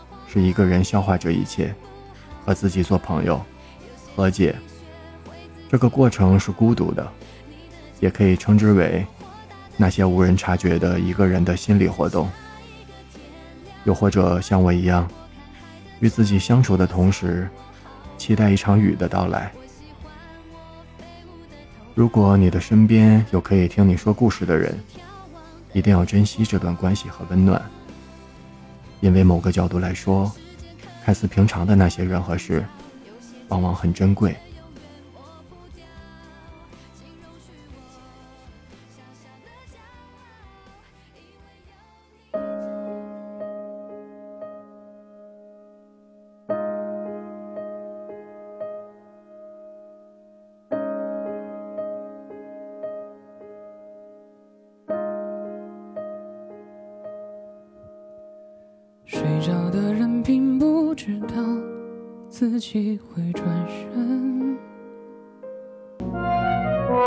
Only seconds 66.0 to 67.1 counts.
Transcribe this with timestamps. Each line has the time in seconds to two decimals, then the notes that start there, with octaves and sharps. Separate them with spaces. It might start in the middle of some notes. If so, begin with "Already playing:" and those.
Already playing: B1 A#2 F#3
66.13 F4 F5
66.41 F#5
66.53 F5
66.64 D#5
66.76 C#5
66.87 F3 B3 B4